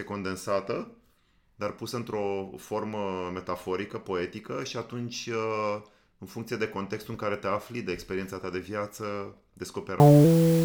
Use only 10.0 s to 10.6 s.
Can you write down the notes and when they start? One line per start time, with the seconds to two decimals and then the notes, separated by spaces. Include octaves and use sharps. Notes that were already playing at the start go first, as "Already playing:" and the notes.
Already playing: D3
10.24 E3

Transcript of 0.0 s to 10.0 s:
condensată, dar pusă într-o formă metaforică, poetică și atunci, uh, în funcție de contextul în care te afli, de experiența ta de viață, descoperi